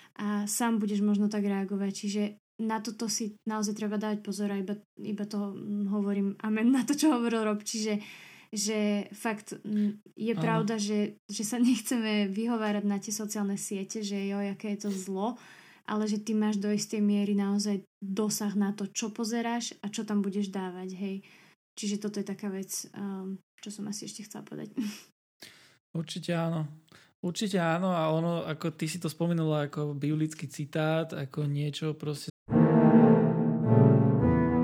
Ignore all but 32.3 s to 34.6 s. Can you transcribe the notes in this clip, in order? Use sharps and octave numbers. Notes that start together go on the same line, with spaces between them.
C3 D#3 E3 A3 A#3
A#2 C#3 F3 G3 A3
E2 E3 B3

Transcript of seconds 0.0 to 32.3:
a sám budeš možno tak reagovať. Čiže na toto si naozaj treba dávať pozor a iba, iba to hovorím amen na to, čo hovoril Rob. Čiže že fakt je Aha. pravda, že, že sa nechceme vyhovárať na tie sociálne siete, že jo, aké je to zlo, ale že ty máš do istej miery naozaj dosah na to, čo pozeráš a čo tam budeš dávať, hej. Čiže toto je taká vec, um, čo som asi ešte chcela povedať. Určite áno. Určite áno a ono, ako ty si to spomenula ako biblický citát, ako niečo proste